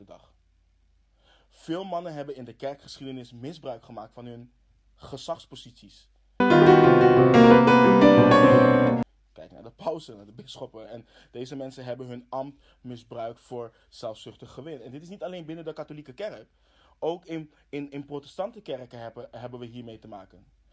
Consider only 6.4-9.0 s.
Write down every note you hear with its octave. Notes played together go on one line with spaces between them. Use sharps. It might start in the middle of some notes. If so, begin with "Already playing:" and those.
Already playing: G3 B3 B4
D#3 F4
G4
F#4
C3 F4
F#4
C3 F#4
A#3 A#4
A#4
A#3 B3 B4
B3 B4
G3
D4 D5
B2 C5
C#5
C4 C5
B2
A#3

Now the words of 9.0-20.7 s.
Kijk naar de pausen, naar de bisschoppen. En deze mensen hebben hun ambt misbruikt voor zelfzuchtig gewin. En dit is niet alleen binnen de katholieke kerk. Ook in, in, in protestante kerken hebben, hebben we hiermee te maken.